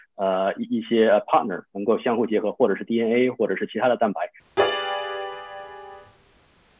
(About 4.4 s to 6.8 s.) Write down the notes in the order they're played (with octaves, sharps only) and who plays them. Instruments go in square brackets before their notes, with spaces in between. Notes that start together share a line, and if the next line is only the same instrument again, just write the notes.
[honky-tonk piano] G4 G#4 B4 D5 F5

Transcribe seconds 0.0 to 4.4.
呃一一些 partner 能够相互结合，或者是 DNA 或者是其他的蛋白，